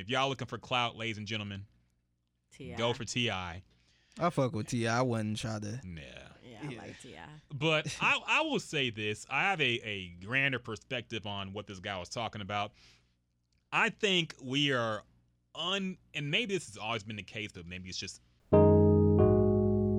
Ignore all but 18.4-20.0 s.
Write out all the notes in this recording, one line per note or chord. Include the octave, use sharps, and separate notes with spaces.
F#2 D#3 G#3 D#4 G#4
A#1 G#2 G#3 F#4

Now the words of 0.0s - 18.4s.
If y'all looking for clout, ladies and gentlemen, T.I. go for Ti. I fuck with Ti. I wouldn't try to. Nah. Yeah, I Yeah. like Ti. But I, I will say this. I have a, a grander perspective on what this guy was talking about. I think we are un and maybe this has always been the case, but maybe it's just